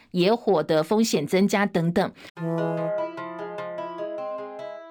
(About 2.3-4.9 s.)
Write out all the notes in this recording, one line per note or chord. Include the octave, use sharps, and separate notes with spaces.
E3 F3
G#3
F3
E4
F3
G#3
F3
E4
G#3
C4
G#3
E4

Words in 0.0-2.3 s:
野火的风险增加等等，